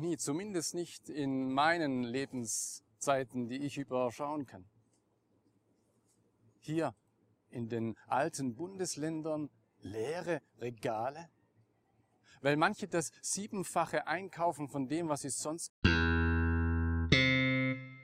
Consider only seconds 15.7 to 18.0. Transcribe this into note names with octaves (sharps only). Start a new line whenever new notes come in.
E2
C3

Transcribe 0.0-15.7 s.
nie, zumindest nicht in meinen Lebenszeiten, die ich überschauen kann. Hier in den alten Bundesländern leere Regale, weil manche das siebenfache einkaufen von dem, was sie sonst